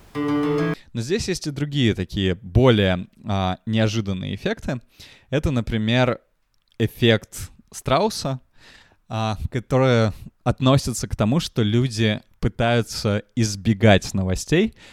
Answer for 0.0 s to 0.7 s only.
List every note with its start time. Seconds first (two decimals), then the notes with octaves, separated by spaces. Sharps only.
0.15 D3
0.28 D3
0.43 D#3
0.58 E3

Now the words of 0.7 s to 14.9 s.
Но здесь есть и другие такие более а, неожиданные эффекты. Это, например, эффект Страуса, а, который относится к тому, что люди пытаются избегать новостей,